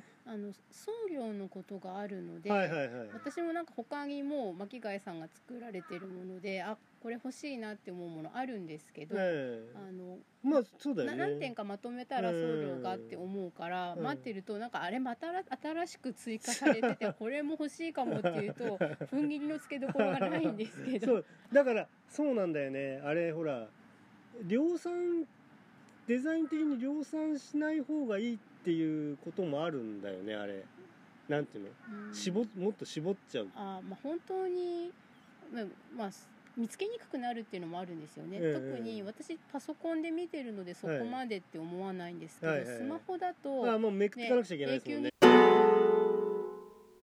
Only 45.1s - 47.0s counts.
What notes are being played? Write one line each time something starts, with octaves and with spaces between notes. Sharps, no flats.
F#3 G#3 B3 F#4 A4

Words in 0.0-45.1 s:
あの送料のことがあるので、はいはいはい私もなんか他にも巻貝さんが作られてるものであこれ欲しいなって思うものあるんですけど、ええ。あのまあそうだよね。な何点かまとめたら送料がって思うから、うん。待ってるとなんかあれまたら新しく追加されててこれも欲しいかもっていうと 踏ん切りのつけどころがないんですけど。そう。だからそうなんだよね。あれほら量産デザイン的に量産しない方がいいっていうこともあるんだよねあれ。なんていうの？うん。絞もっと絞っちゃう。あーまあ本当にまあ、まあ見つけにくくなるっていうのもあるんですよね、ええ。特に私パソコンで見てるのでそこまでって思わないんですけど、はいスマホだと、あもうめくっていかなくちゃいけない永ですもんね。